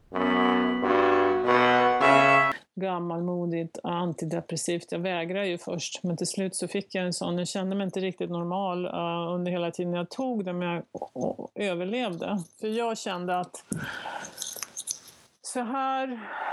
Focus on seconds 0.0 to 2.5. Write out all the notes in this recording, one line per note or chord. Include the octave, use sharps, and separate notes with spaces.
F#2 B3 B5
G2 F#4
B2 B4 F#5
C#3 E5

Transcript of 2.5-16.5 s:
gammalmodigt antidepressivt. Jag vägrade ju först, men till slut så fick jag en sån. Jag kände mig inte riktigt normal uh, under hela tiden jag tog det, men jag överlevde. För jag kände att så här